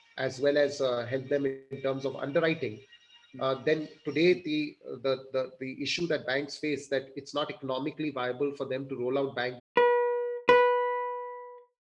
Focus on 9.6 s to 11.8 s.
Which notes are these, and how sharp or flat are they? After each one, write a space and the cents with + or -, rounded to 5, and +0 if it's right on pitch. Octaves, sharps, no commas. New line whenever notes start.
B4 -35
B4 -10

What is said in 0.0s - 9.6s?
as well as uh, help them in terms of underwriting, hmm. uh, then today the, the, the, the issue that banks face that it's not economically viable for them to roll out bank